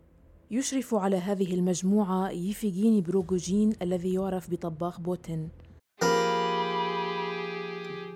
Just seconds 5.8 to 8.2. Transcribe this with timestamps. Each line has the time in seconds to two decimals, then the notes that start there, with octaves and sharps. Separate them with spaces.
6.02 F3 A#3 G4 G#4 B5